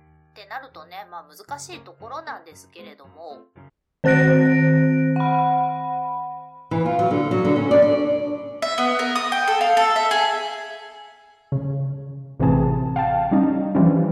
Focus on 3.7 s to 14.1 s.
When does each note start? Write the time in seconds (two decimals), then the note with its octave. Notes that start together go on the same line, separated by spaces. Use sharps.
4.04 D#3 C4 C5 F#6 A#6 D7
5.16 F#5 B5
6.71 E3
6.86 F4
6.99 F#3
7.11 D3
7.31 F#3
7.45 D3
7.56 C#4
7.71 D5
7.82 D4
8.62 E5
8.78 B3
8.99 A#4
9.15 D#6
9.32 G5
9.47 A4
9.61 F5
9.77 A4
9.96 E5
10.11 G#4
11.52 C#3
12.40 A1 C3 E3 C4 G#4 A5
12.96 F5 G5 A5
13.31 G3 C#4 D#4
13.75 E3 F3 G3 C#4 D4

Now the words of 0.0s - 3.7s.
ってなるとね、まあ難しいところなんですけれども、